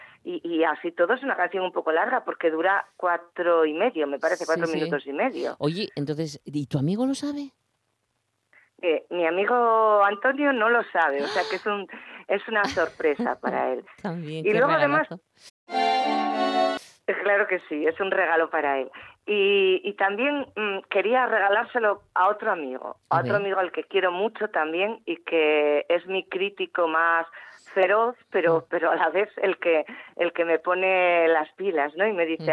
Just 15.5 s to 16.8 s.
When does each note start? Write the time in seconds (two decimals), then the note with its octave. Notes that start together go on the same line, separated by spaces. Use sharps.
15.72 A3 C4 F4 A4 F5 G5
16.02 A3 D4 F#4 A4
16.32 A3 C#4 F#4 A4 E5 F#5